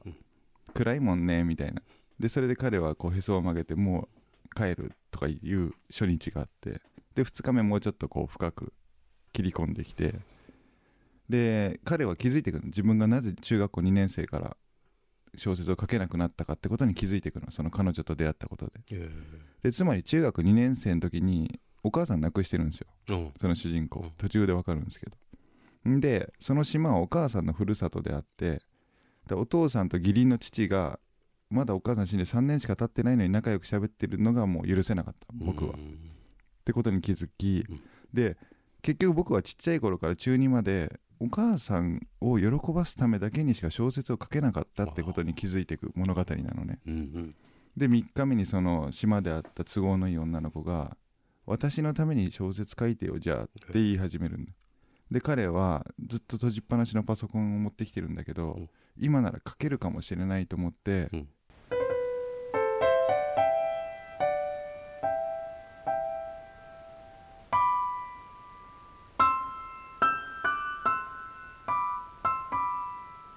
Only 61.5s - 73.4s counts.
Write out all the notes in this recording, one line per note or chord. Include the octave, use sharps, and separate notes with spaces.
B4
C5
B4
A4 C5
C5 E5
D5 F#5
E5 G5
D5 F#5
E5 G5
E5 G5
B5 D6
C6 E6
E6 G6
D6 F#6
C6 E6
B5 D6
C6 E6
B5 D6